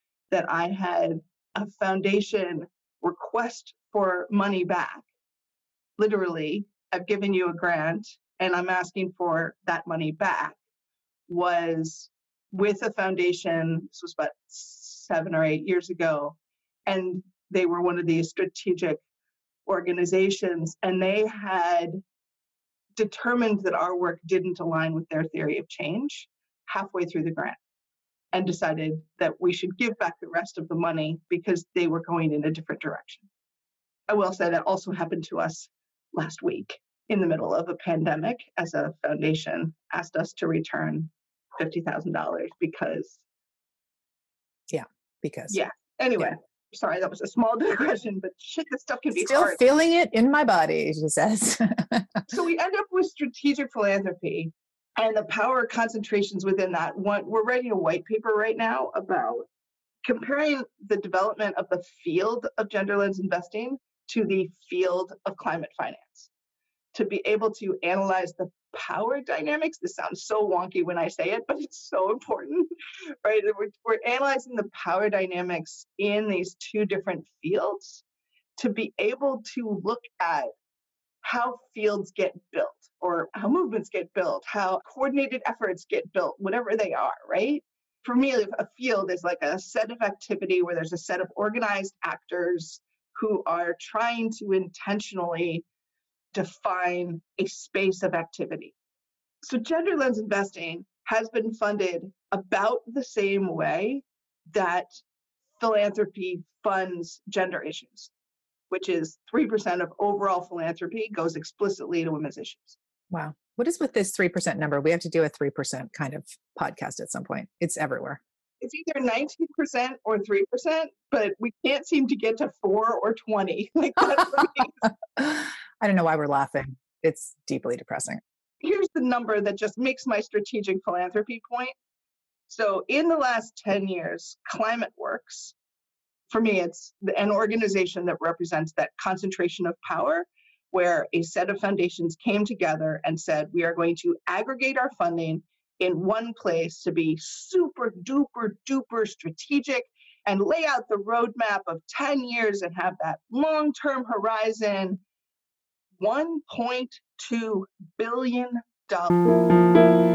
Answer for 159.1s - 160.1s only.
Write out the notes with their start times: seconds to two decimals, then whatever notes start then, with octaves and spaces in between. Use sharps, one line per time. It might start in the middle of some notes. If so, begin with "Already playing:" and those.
Already playing: F3
159.25 A#3 E4
159.50 F3
159.75 A#3 E4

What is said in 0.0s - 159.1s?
that I had a foundation request for money back. Literally, I've given you a grant and I'm asking for that money back was with a foundation. This was about seven or eight years ago. And they were one of these strategic organizations. And they had determined that our work didn't align with their theory of change halfway through the grant and decided that we should give back the rest of the money because they were going in a different direction. I will say that also happened to us last week in the middle of a pandemic as a foundation asked us to return $50,000 because. Yeah, because. Yeah. Anyway, yeah. Sorry, that was a small digression, but shit, this stuff can be Still hard. feeling it in my body, she says. so we end up with strategic philanthropy and the power concentrations within that. One, we're writing a white paper right now about comparing the development of the field of gender lens investing to the field of climate finance to be able to analyze the power dynamics. This sounds so wonky when I say it, but it's so important, right? We're, we're analyzing the power dynamics in these two different fields to be able to look at how fields get built or how movements get built, how coordinated efforts get built, whatever they are, right? For me, a field is like a set of activity where there's a set of organized actors who are trying to intentionally define a space of activity. So, gender lens investing has been funded about the same way that philanthropy funds gender issues, which is 3% of overall philanthropy goes explicitly to women's issues. Wow. What is with this 3% number? We have to do a 3% kind of podcast at some point. It's everywhere. It's either 19% or 3%, but we can't seem to get to 4 or 20. Like I don't know why we're laughing. It's deeply depressing. Here's the number that just makes my strategic philanthropy point. So, in the last 10 years, Climate Works, for me, it's an organization that represents that concentration of power where a set of foundations came together and said, we are going to aggregate our funding in one place to be super duper duper strategic and lay out the roadmap of 10 years and have that long term horizon. $1.2 billion